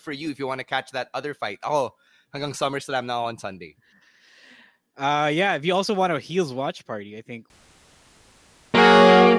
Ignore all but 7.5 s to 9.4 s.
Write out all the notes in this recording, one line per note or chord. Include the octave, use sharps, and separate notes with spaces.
F#3 A#3 F#4 G#4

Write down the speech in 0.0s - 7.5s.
for you if you want to catch that other fight. Oh, hanggang SummerSlam now on Sunday. Uh, yeah, if you also want a heels watch party, I think